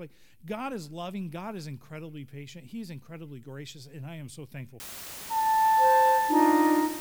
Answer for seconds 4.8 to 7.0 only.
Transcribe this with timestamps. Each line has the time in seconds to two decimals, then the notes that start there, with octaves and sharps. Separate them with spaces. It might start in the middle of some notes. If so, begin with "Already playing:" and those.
5.31 A5
5.79 C5
6.28 D4 D#4 F4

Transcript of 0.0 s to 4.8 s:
Like god is loving god is incredibly patient he's incredibly gracious and i am so thankful